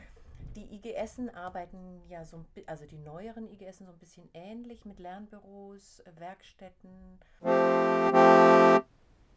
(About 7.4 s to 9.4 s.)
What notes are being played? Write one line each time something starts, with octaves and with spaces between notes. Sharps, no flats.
F3 A3 C4 G4
F3 A3 C4 G4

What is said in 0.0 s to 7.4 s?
Die IGSen arbeiten ja so, also die neueren IGSen so ein bisschen ähnlich mit Lernbüros, Werkstätten,